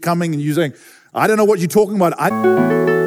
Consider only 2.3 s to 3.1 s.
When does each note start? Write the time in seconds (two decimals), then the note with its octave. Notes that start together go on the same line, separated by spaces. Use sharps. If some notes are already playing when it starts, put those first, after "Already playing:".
Already playing: A2 C#5
2.44 F#4
2.57 E3 B3
2.70 A4
2.87 A4